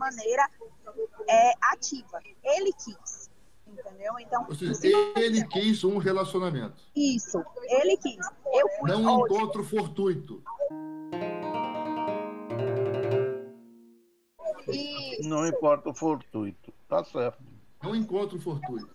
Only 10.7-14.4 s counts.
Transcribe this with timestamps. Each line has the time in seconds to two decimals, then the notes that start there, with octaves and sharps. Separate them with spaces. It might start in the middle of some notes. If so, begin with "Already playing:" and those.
Already playing: D#3
11.12 F3
11.21 G#3
11.42 D#4
11.54 A#3
11.63 C4
11.74 D#4
11.85 D#4
11.96 A#3
12.07 G#3
12.50 A#2
12.59 C3
12.67 A#2
12.76 C3
12.86 A#2
12.94 C3
13.03 A#2
13.11 C3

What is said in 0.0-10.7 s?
maneira é, ativa. Ele quis. Entendeu? Então, Ou seja, ele quis um relacionamento. Isso, ele quis. Eu fui Não um encontro fortuito.